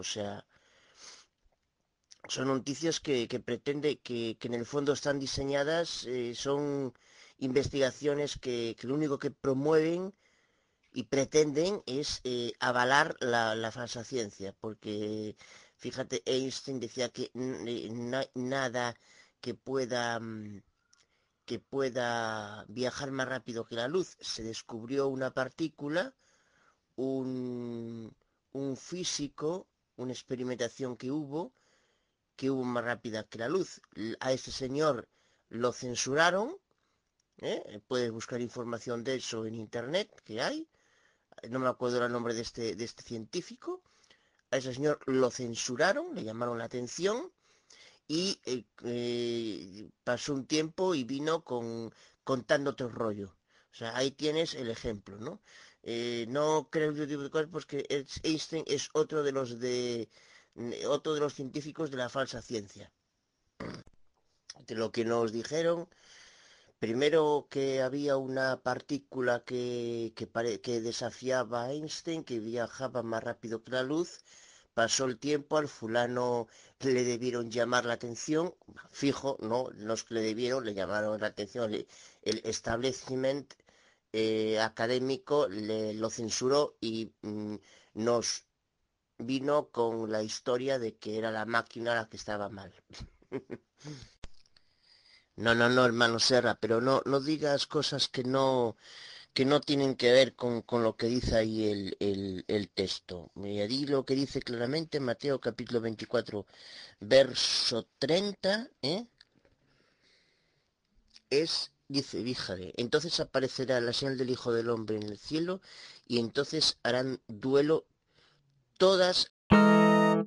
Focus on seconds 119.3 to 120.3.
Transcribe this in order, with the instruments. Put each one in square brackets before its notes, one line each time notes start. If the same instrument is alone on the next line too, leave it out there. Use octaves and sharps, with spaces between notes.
[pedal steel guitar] E3 A4 F6 [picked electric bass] G#3 [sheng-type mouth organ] D#5 A#5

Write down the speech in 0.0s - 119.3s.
O sea, son noticias que, que pretende, que, que en el fondo están diseñadas, eh, son investigaciones que, que lo único que promueven y pretenden es eh, avalar la, la falsa ciencia, porque fíjate, Einstein decía que eh, no hay nada que pueda mm, que pueda viajar más rápido que la luz. Se descubrió una partícula, un, físico, una experimentación que hubo, que hubo más rápida que la luz. A este señor lo censuraron, ¿eh? puedes buscar información de eso en internet, que hay, no me acuerdo el nombre de este, de este científico, a ese señor lo censuraron, le llamaron la atención y eh, eh, pasó un tiempo y vino con contando otro rollo. O sea, ahí tienes el ejemplo, ¿no? Eh, no creo yo tipo de cosas porque Einstein es otro de los de otro de los científicos de la falsa ciencia. De lo que nos dijeron, primero que había una partícula que, que desafiaba a Einstein, que viajaba más rápido que la luz, pasó el tiempo, al fulano le debieron llamar la atención, fijo, no, los que le debieron, le llamaron la atención, el establishment eh, académico le, lo censuró y mm, nos vino con la historia de que era la máquina la que estaba mal. No, no, no, hermano Serra, pero no, no digas cosas que no, que no tienen que ver con, con lo que dice ahí el, el, texto. Mira, di lo que dice claramente Mateo capítulo 24, verso 30, ¿eh? es, dice, fíjate, entonces aparecerá la señal del Hijo del Hombre en el cielo y entonces harán duelo todas